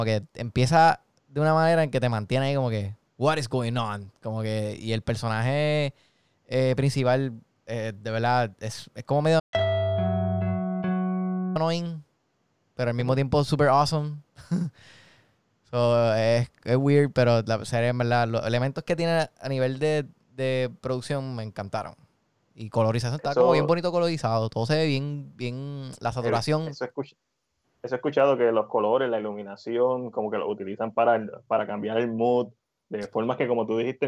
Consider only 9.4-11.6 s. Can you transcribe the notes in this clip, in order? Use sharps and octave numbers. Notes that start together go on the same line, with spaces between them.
G2 E5
F#3
F#3
F#3